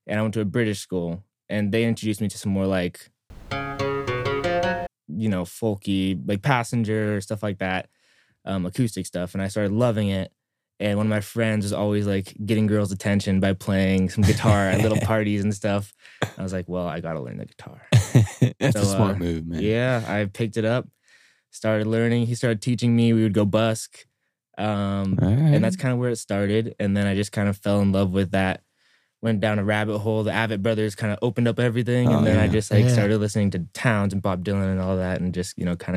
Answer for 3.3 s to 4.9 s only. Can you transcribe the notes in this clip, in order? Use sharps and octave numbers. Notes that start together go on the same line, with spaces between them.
C#3
C#3
B2
C#3
F3
F#3